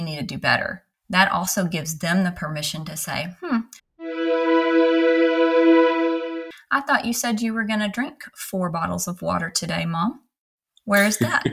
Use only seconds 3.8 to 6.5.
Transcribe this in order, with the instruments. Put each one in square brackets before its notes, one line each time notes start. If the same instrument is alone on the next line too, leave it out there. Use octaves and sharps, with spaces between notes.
[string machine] E4 B4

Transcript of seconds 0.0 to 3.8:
need to do better. That also gives them the permission to say, hmm,